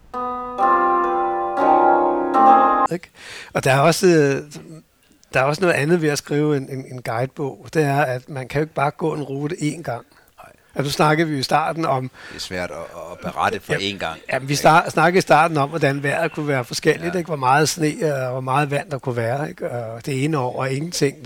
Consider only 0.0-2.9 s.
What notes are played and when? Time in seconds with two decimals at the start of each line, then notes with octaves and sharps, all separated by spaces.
0.14 B3
0.58 G3 C4 F4
1.04 B4
1.57 D#3 F3 F#3 C#4
2.34 A3 C4 D4
2.46 C4 G#4 A#4 C5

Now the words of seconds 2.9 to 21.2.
Ikke? Og der er også... Uh, der er også noget andet ved at skrive en, en, en guidebog. Det er, at man kan jo ikke bare gå en rute én gang. Ja, nu snakkede vi i starten om... Det er svært at, at berette for én gang. Ja, vi star- snakkede i starten om, hvordan vejret kunne være forskelligt. Ja. Ikke? Hvor meget sne og hvor meget vand der kunne være. Ikke? Og det ene år og ingenting